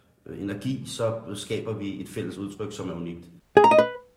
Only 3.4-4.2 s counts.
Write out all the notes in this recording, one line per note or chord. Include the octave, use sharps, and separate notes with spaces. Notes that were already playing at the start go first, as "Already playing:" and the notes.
G#4
A#5
D#5
B4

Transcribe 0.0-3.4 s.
energi, så skaber vi et fælles udtryk, som er unikt.